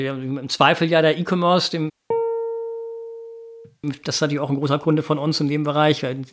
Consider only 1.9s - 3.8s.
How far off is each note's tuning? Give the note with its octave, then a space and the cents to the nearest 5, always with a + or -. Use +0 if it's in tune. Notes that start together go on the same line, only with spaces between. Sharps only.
A#4 -30